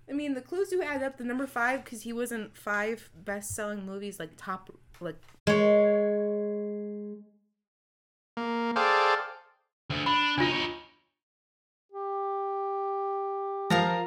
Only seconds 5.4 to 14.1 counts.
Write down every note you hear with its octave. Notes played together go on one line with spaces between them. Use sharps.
G#3 C#5
A#3
G#4 A4 C5 D5 F5 G5
D2
D4 B5
C#2 D4 D#4 F4
D#4 C#5
G4
F3 A#4 F5 A#5